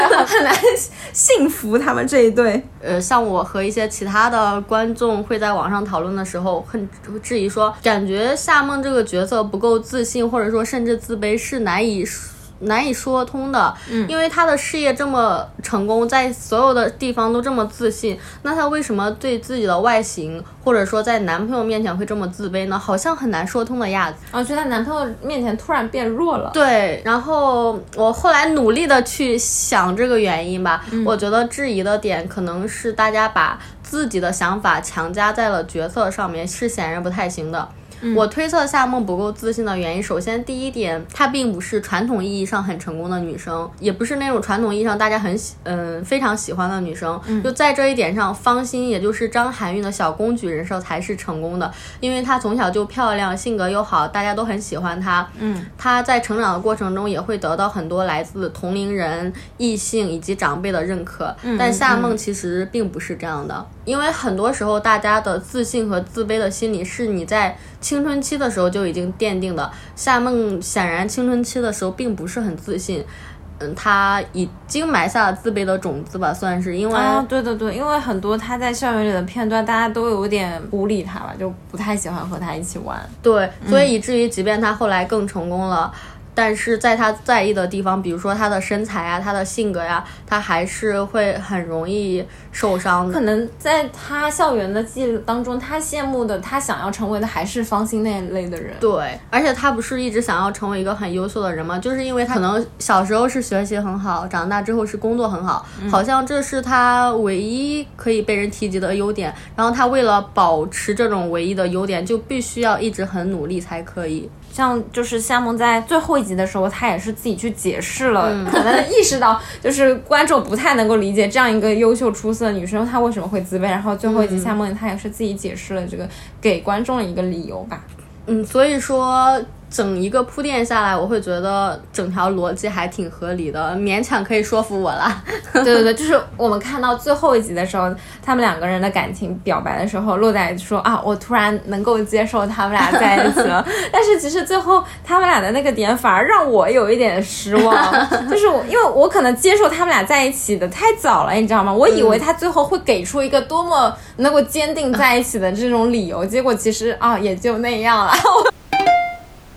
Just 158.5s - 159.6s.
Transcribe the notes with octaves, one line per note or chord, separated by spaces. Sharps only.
G5
G4
F5